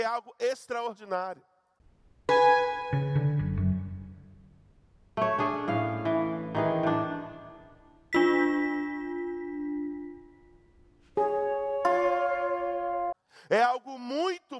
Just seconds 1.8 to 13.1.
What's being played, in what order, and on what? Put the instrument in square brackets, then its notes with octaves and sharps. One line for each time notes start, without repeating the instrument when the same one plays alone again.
[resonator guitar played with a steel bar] B4 [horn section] G#5
[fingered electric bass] C#3
D3
F#1
F#2
[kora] A3 C#5
C#4 D4 G#4
A2 F5
E3
D#3 E3 G#4
A2 D4
[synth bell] D4 F4 B6
[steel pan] G#4 [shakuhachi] C#5
[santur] F4